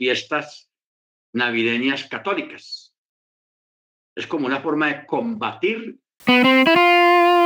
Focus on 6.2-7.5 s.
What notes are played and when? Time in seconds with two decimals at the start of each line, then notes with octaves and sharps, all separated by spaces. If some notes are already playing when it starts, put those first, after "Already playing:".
6.28 B3
6.44 C4
6.67 E4
6.76 F4